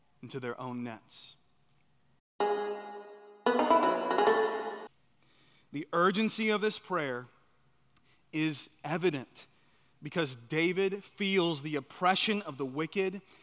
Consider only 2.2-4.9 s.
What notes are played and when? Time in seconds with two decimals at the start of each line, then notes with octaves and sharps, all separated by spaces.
2.40 G#3
3.46 B3
3.59 D#4
3.70 E4
3.83 F#3
4.11 F#3
4.18 G#3
4.27 A3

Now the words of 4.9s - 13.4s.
The urgency of this prayer is evident because David feels the oppression of the wicked